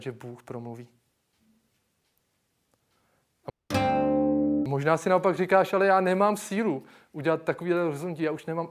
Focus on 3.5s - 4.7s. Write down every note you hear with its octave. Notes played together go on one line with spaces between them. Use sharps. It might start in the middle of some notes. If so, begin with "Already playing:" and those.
D2 C4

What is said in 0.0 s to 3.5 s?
že Bůh promluví. A